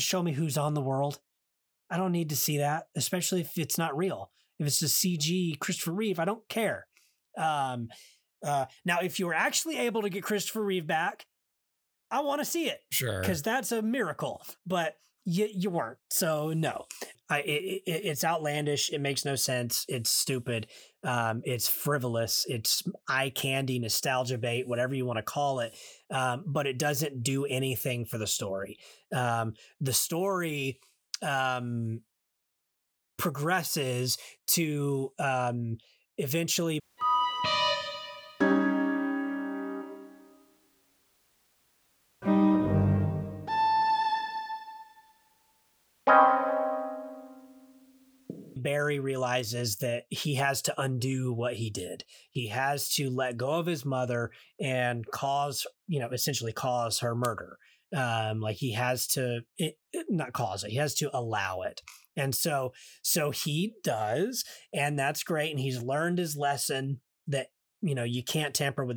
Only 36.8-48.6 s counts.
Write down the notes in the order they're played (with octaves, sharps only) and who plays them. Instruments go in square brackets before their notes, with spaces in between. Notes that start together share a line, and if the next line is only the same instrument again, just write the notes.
[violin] B5 [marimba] D#6
[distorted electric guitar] D5 [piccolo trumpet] D#5
[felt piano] G3 C#4 D#4 G#6
[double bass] G3 D#4
G1 D#3
[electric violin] A5
[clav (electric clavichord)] C4 C#4 B4 C#5 D#5 G5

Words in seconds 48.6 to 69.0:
Barry realizes that he has to undo what he did. He has to let go of his mother and cause, you know, essentially cause her murder. Um, like he has to it, it- not cause it, he has to allow it. And so, so he does, and that's great. And he's learned his lesson that, you know, you can't tamper with